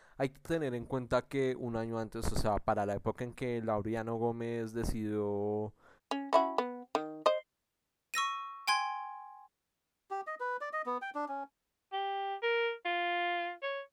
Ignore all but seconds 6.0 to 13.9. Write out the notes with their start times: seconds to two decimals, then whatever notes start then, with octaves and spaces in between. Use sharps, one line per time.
6.11 C#4
6.33 C#4 E4 F#4
6.58 B3
6.95 D#3
7.26 C5 D#5
8.14 C#6 E6 A#6 D#7
8.68 G5 G#5 C6 G#6
10.11 G4
10.27 D#5
10.40 B4
10.61 D5
10.73 D#5
10.86 B3
11.02 G5
11.15 D4
11.28 C#4
11.92 G4
12.43 A#4
12.85 F4
13.62 C#5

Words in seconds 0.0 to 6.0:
hay que tener en cuenta que un año antes, o sea, para la época en que Laureano Gómez decidió